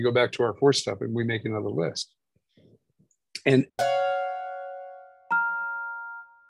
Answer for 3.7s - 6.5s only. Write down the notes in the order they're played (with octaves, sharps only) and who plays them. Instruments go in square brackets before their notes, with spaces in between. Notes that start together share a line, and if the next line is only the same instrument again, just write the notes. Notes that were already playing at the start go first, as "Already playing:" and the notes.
[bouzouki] C#5 F5 F#5
[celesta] A#5 F6